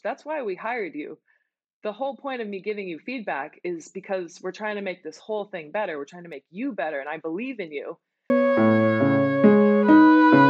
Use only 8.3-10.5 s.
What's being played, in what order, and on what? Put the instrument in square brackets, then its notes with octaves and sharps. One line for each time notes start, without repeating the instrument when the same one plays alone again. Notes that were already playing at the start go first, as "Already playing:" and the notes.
Already playing: [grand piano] B3 [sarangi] C#5
[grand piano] A2
C#3
G#3
[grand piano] D#4 [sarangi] B4
[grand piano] C#3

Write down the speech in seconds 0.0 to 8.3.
That's why we hired you the whole point of me giving you feedback is because we're trying to make this whole thing better. We're trying to make you better, and I believe in you.